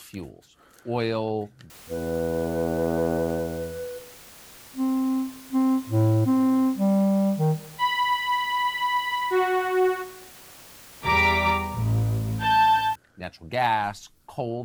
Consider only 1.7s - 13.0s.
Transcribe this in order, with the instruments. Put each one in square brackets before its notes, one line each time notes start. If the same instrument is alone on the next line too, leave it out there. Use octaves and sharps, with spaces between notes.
[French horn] E2 [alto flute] B4
[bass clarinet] C4
C4
A2
C4
G3
D#3
[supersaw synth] B5
F#4
[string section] E2 G3 A#5 D6 B6
A1
A5 G6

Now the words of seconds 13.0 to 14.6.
natural gas, coal.